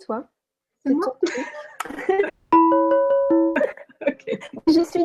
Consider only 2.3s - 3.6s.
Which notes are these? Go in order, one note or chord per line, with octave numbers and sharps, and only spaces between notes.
E4 B5
C#5
C#5
C#5
E4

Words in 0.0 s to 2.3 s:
toi. C'est moi